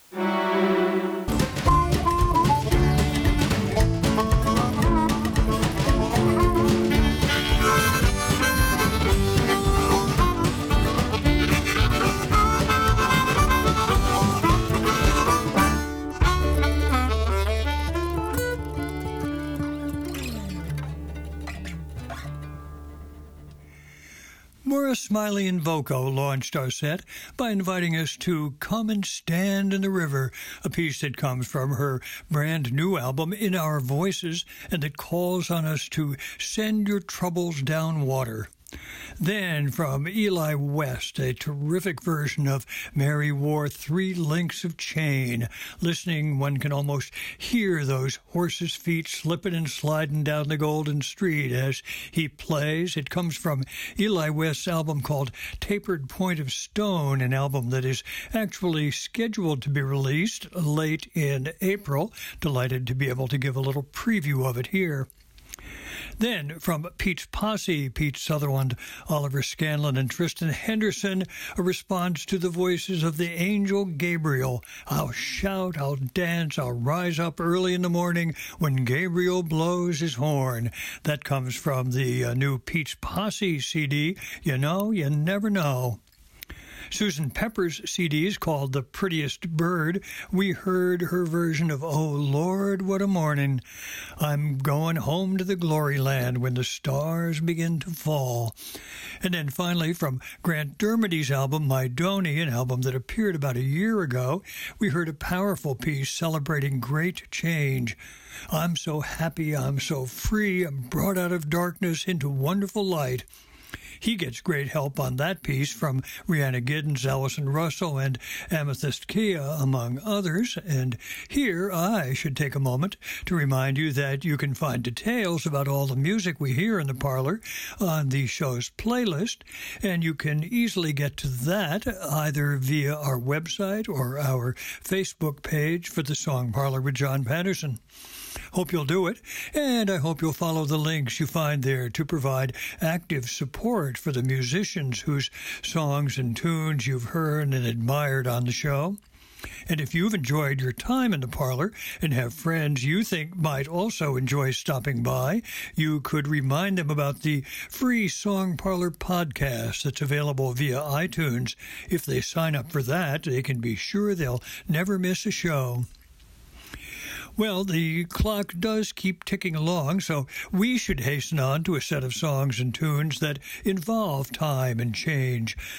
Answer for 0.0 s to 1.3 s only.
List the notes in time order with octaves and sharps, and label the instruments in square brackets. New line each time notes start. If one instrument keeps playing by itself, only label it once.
[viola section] F#3 G3 E4 F#4